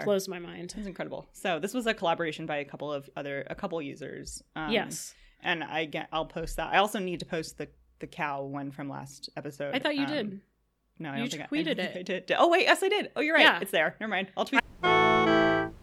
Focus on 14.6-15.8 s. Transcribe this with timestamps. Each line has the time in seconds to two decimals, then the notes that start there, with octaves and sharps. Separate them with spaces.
14.82 A2 E3 A3 F#4 A4
15.24 E4 G4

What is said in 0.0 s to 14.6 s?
blows my mind. It's incredible. So this was a collaboration by a couple of other a couple users. Um, yes. and I get I'll post that. I also need to post the the cow one from last episode. I thought you Um, did. No, I You don't think I- I tweeted don't it. I did. Oh wait, yes, I did. Oh, you're right. Yeah. It's there. Never mind. I'll tweet.